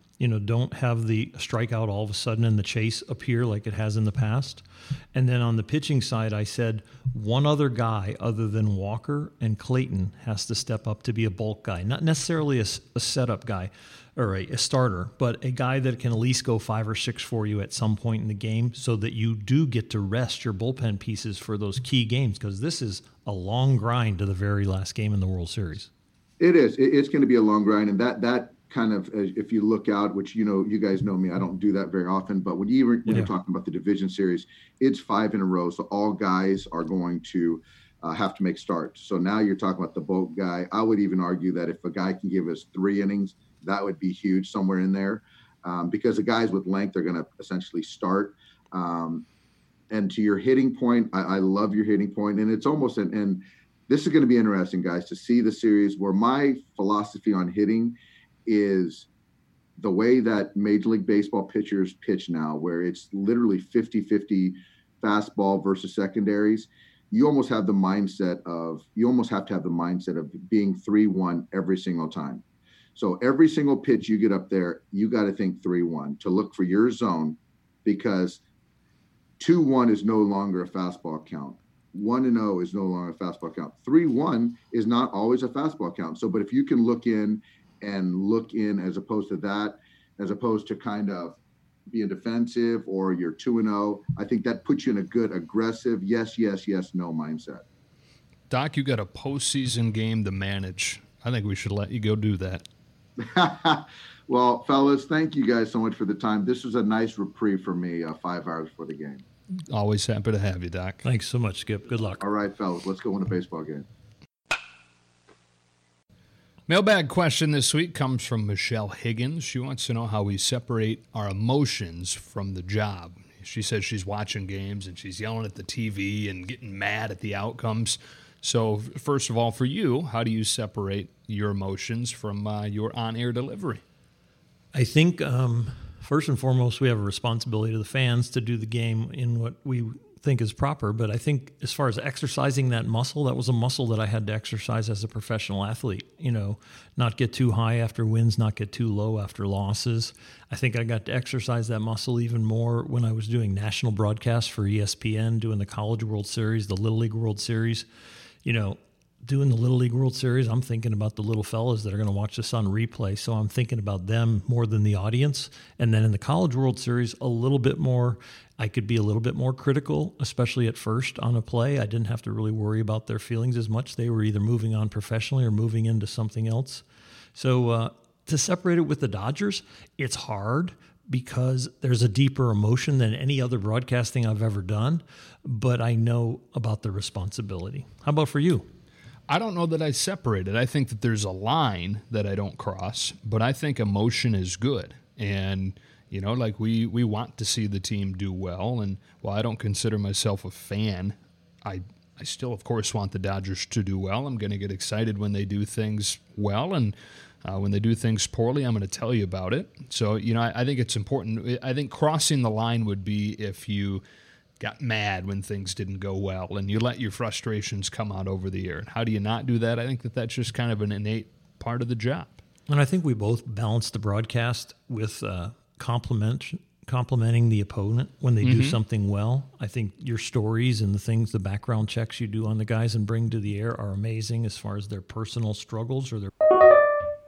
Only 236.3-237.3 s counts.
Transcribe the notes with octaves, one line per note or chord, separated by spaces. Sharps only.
D#5
F#4
D#5
D5